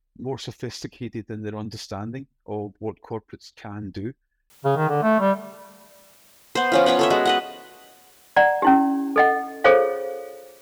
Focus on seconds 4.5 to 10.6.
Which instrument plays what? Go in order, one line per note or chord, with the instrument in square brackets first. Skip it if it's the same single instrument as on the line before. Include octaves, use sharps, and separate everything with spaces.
[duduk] C#3
D#3
D3
A3
G3
[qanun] B3 C5
F3 C#4 F4
B3 C#4 F4 C#5
A4 C#5 E5
G#3 F#4 E5
B4 D#5 F#5
[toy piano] D5 F#5 A#5
C#4 E4 G4
A4 D#5 F#5
F4 G#4 A4 C5 C#5 F5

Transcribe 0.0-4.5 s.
more sophisticated in their understanding of what corporates can do.